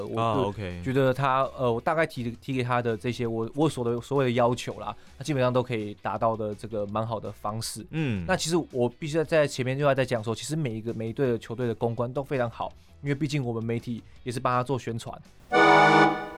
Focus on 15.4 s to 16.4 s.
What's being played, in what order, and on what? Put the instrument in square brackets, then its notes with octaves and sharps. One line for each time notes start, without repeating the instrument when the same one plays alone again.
[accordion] D#3 E3 G#3 B3 D5 F#5